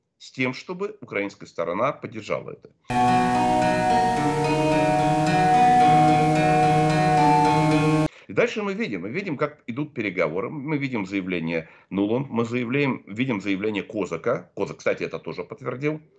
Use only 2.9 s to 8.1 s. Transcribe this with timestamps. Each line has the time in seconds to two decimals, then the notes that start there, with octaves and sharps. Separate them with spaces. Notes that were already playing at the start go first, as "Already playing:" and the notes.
Already playing: B2 B3
3.08 F#3
3.35 D#4
3.62 F#3
3.90 A#3
4.16 D3
4.44 D#4
4.72 F#3
4.99 D#3
5.26 F#3
5.54 B3
5.80 D#3
6.08 D#3
6.35 F#3
6.63 D#3
6.90 F#3
7.17 D4
7.45 D#3
7.71 D#3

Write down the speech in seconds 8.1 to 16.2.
И дальше мы видим, мы видим, как идут переговоры, мы видим заявление Нуланд, мы заявляем, видим заявление Козака, Козак, кстати, это тоже подтвердил